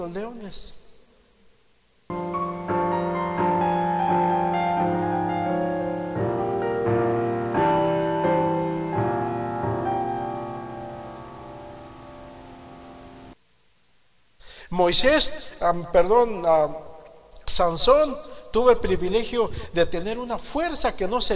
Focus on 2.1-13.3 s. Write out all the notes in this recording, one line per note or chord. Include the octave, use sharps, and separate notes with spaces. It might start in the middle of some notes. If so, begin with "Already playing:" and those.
Already playing: G2 F3 C6
C#6
G2 F3
A#5
C6
G2 F3 A#5
G#5
G5
G2 F3 G#5
G5
F5
G#2 F3 G5
A#5
G#5
G5
F5
G#2 F3 C#5
C5
C2 A#2 G3 A#4
G4
A#4
C2 A#2 G3
G2 E3 G3
G2 E3 G3 C5
C2 A#2 G3 G#5
G#5
C2 A#2 G3 A#5
G5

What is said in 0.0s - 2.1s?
los leones?